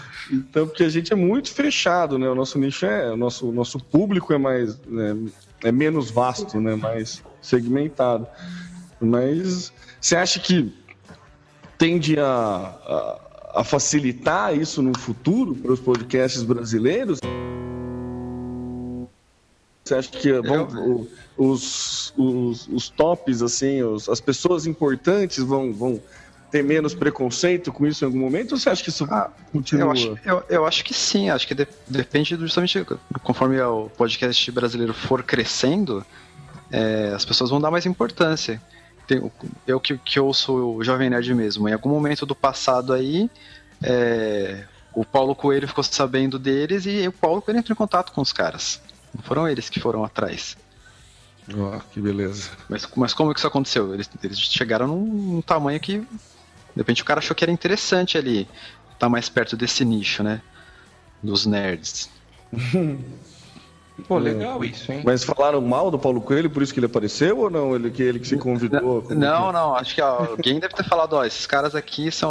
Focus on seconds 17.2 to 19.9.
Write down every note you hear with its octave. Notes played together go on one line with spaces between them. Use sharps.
E2 B2 C5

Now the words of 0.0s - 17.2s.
então, porque a gente é muito fechado, né? O nosso nicho é, o nosso, o nosso público é mais, né? é menos vasto, né? Mais segmentado. Mas você acha que tende a, a a facilitar isso no futuro para os podcasts brasileiros?